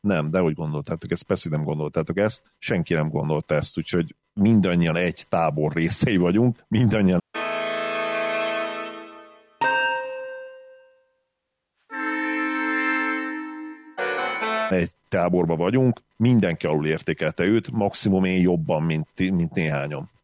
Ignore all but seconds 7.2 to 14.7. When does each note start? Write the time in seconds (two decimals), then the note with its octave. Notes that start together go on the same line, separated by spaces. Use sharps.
7.34 E2 A3 D#5 E5
9.61 C5 A#5
11.92 C4 D#4 A4
13.98 D3 F#3 A#3 D4 B4 F#5
14.17 E2 A2 F#3 C4 F#5
14.41 A3